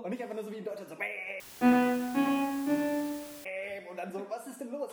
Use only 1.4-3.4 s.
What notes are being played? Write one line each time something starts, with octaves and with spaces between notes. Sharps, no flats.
B3
C#4
D4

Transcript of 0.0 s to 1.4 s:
Und nicht einfach nur so wie in Deutschland so